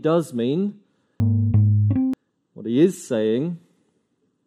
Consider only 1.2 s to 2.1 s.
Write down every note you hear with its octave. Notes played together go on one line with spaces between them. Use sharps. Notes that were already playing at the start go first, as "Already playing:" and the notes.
Already playing: G#2 A#3
G#2
C#4
C4